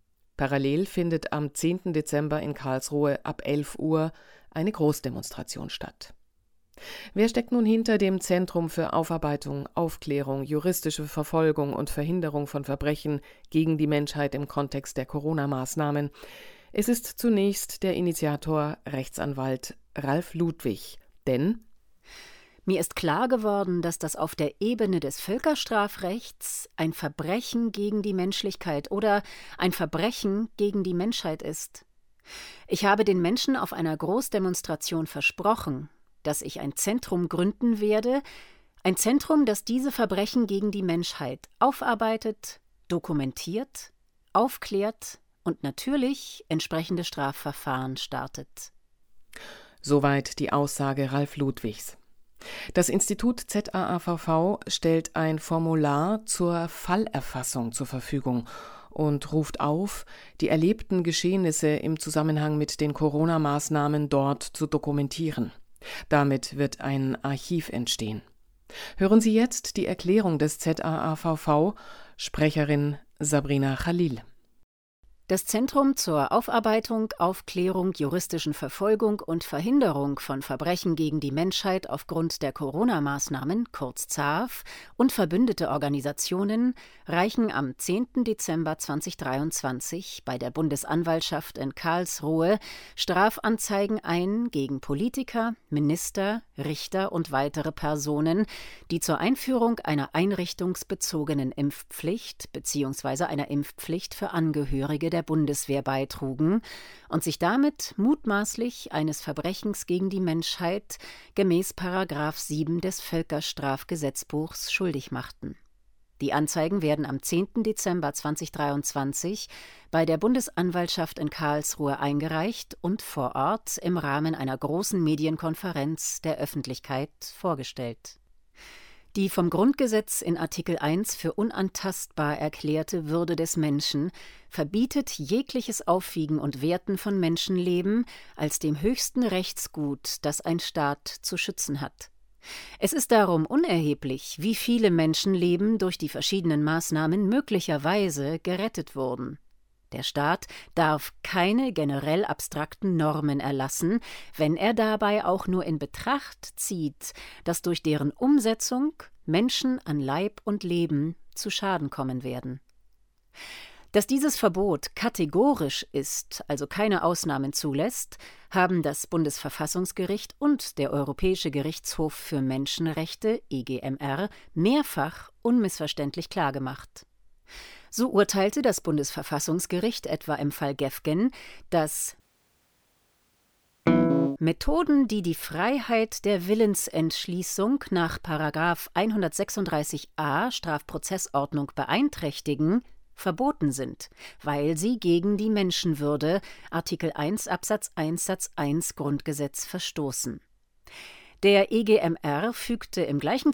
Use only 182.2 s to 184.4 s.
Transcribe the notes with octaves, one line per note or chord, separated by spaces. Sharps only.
B1 E3
C#3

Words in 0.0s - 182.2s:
Parallel findet am 10. Dezember in Karlsruhe ab 11 Uhr eine Großdemonstration statt. Wer steckt nun hinter dem Zentrum für Aufarbeitung, Aufklärung, juristische Verfolgung und Verhinderung von Verbrechen gegen die Menschheit im Kontext der Corona-Maßnahmen? Es ist zunächst der Initiator Rechtsanwalt Ralf Ludwig. Denn mir ist klar geworden, dass das auf der Ebene des Völkerstrafrechts ein Verbrechen gegen die Menschlichkeit oder ein Verbrechen gegen die Menschheit ist. Ich habe den Menschen auf einer Großdemonstration versprochen, dass ich ein Zentrum gründen werde, ein Zentrum, das diese Verbrechen gegen die Menschheit aufarbeitet, dokumentiert, aufklärt und natürlich entsprechende Strafverfahren startet. Soweit die Aussage Ralf Ludwigs. Das Institut ZAAVV stellt ein Formular zur Fallerfassung zur Verfügung und ruft auf, die erlebten Geschehnisse im Zusammenhang mit den Corona-Maßnahmen dort zu dokumentieren. Damit wird ein Archiv entstehen. Hören Sie jetzt die Erklärung des ZAAVV, Sprecherin Sabrina Khalil. Das Zentrum zur Aufarbeitung, Aufklärung, juristischen Verfolgung und Verhinderung von Verbrechen gegen die Menschheit aufgrund der Corona-Maßnahmen, kurz ZAF, und verbündete Organisationen reichen am 10. Dezember 2023 bei der Bundesanwaltschaft in Karlsruhe Strafanzeigen ein gegen Politiker, Minister, Richter und weitere Personen, die zur Einführung einer einrichtungsbezogenen Impfpflicht bzw. einer Impfpflicht für Angehörige der Bundeswehr beitrugen und sich damit mutmaßlich eines Verbrechens gegen die Menschheit gemäß Paragraph 7 des Völkerstrafgesetzbuchs schuldig machten. Die Anzeigen werden am 10. Dezember 2023 bei der Bundesanwaltschaft in Karlsruhe eingereicht und vor Ort im Rahmen einer großen Medienkonferenz der Öffentlichkeit vorgestellt. Die vom Grundgesetz in Artikel 1 für unantastbar erklärte Würde des Menschen verbietet jegliches Aufwiegen und Werten von Menschenleben als dem höchsten Rechtsgut, das ein Staat zu schützen hat. Es ist darum unerheblich, wie viele Menschenleben durch die verschiedenen Maßnahmen möglicherweise gerettet wurden. Der Staat darf keine generell abstrakten Normen erlassen, wenn er dabei auch nur in Betracht zieht, dass durch deren Umsetzung Menschen an Leib und Leben zu Schaden kommen werden. Dass dieses Verbot kategorisch ist, also keine Ausnahmen zulässt, haben das Bundesverfassungsgericht und der Europäische Gerichtshof für Menschenrechte EGMR mehrfach unmissverständlich klargemacht. So urteilte das Bundesverfassungsgericht etwa im Fall Gefgen, dass